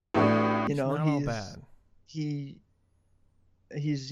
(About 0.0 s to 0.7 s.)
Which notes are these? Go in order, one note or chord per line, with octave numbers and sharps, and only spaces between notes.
A1 A2 A3 D4 F#4